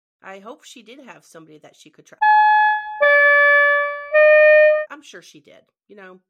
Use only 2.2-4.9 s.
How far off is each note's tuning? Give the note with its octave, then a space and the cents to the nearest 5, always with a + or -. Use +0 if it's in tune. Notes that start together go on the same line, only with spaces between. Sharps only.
G#5 +40
D5 -30
D#5 -35